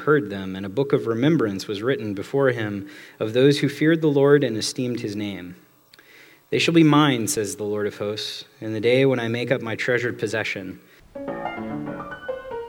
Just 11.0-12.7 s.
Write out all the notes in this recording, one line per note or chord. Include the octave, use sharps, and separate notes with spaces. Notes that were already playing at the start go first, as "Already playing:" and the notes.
C#4
A1
F5
A2
D3
F#1
D6
F#6
C5
A#4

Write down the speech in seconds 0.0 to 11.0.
heard them, and a book of remembrance was written before him of those who feared the Lord and esteemed his name. They shall be mine, says the Lord of hosts, in the day when I make up my treasured possession,